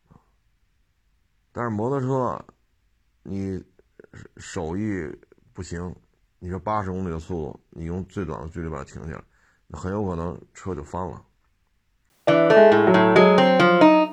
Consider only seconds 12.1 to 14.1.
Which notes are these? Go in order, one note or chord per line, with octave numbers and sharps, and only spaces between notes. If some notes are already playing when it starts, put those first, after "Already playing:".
E3 D4
A3
G#3
A2
F#3
A2
F#3 G#3
C4
F3
D#4